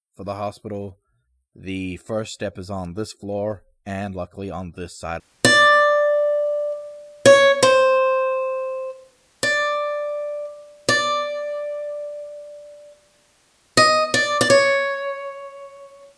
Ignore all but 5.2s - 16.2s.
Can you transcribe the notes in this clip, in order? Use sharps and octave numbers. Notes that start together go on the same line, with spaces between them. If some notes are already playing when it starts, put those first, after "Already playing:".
D5
C#5
C5
D5
D5
D#5
D5
D5
C#5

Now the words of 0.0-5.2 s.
for the hospital. The first step is on this floor, and luckily on this side